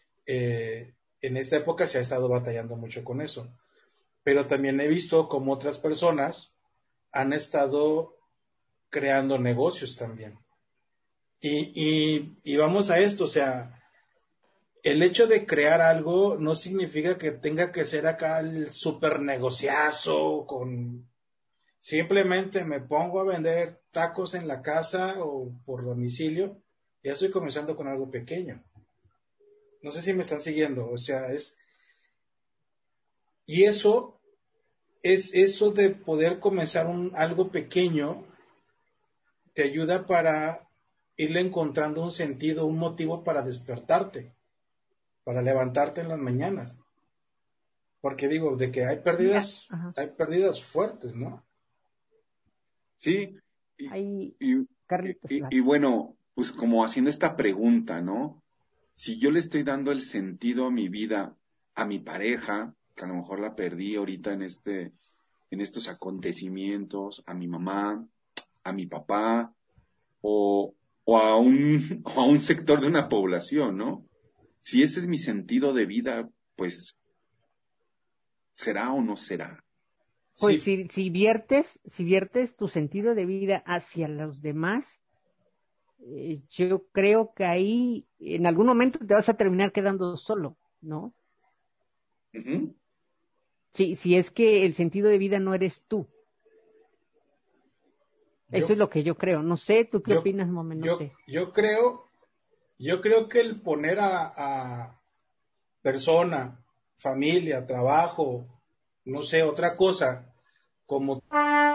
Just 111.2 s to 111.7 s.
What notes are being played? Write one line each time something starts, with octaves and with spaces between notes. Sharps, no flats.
D4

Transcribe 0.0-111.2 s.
eh, en esta época se ha estado batallando mucho con eso pero también he visto como otras personas han estado creando negocios también. Y, y, vamos a esto, o sea, el hecho de crear algo no significa que tenga que ser acá el super negociazo con simplemente me pongo a vender tacos en la casa o por domicilio, ya estoy comenzando con algo pequeño. No sé si me están siguiendo, o sea, es y eso es eso de poder comenzar un, algo pequeño, te ayuda para irle encontrando un sentido, un motivo para despertarte, para levantarte en las mañanas. Porque digo, de que hay pérdidas, hay pérdidas fuertes, ¿no? Sí. Y, y, bueno, pues como haciendo esta pregunta, ¿no? Si yo le estoy dando el sentido a mi vida, a mi pareja, que a lo mejor la perdí ahorita en este, en estos acontecimientos, a mi mamá, a mi papá, o, o a un, o a un sector de una población, ¿no? Si ese es mi sentido de vida, pues, ¿será o no será? Pues si, si viertes, si viertes tu sentido de vida hacia los demás, eh, yo creo que ahí en algún momento te vas a terminar quedando solo, ¿no? Si, si es que el sentido de vida no eres tú. Eso es lo que yo creo. No sé, ¿tú qué opinas, Momen? No yo, sé. yo creo, yo creo que el poner a, a, persona, familia, trabajo, no sé, otra cosa, como